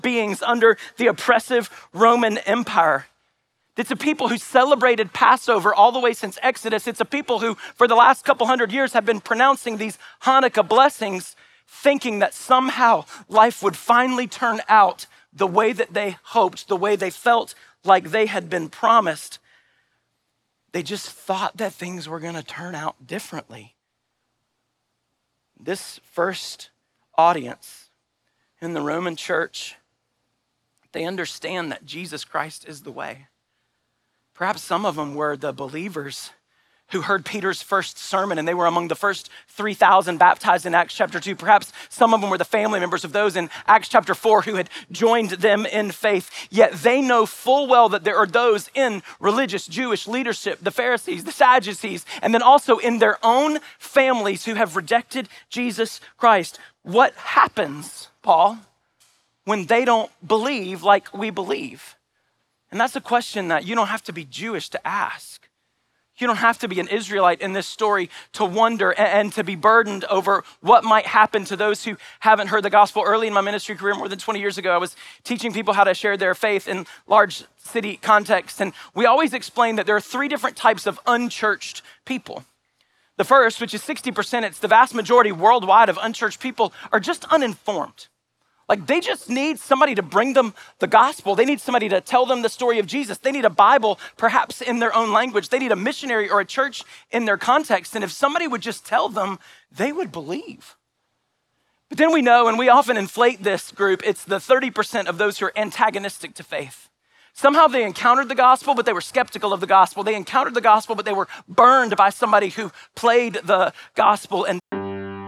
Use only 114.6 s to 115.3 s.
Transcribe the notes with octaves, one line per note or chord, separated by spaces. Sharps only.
G2